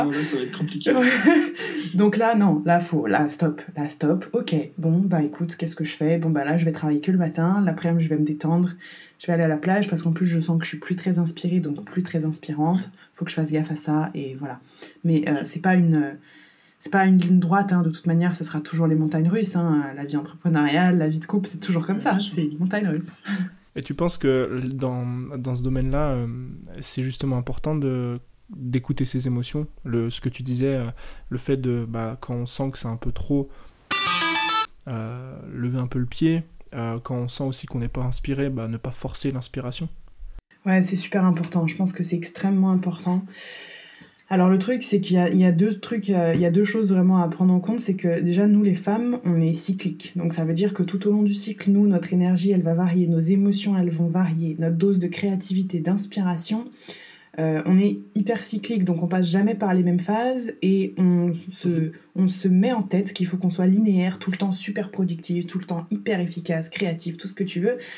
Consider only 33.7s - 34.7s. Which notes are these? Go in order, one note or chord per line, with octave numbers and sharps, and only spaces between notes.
G4
F3
E4
A5
A4